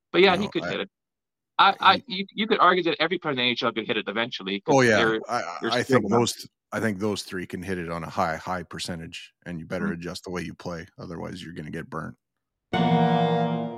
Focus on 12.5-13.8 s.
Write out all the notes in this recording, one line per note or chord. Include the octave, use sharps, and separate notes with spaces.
A#2 E3 F3 A#3 B3 F#5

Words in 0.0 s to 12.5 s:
But yeah, he could I- hit it. I, I you, you could argue that every player in the NHL could hit it eventually. Oh yeah, they're- I, they're I think those I think those three can hit it on a high high percentage, and you better Mhm. adjust the way you play. Otherwise, you're going to get burnt,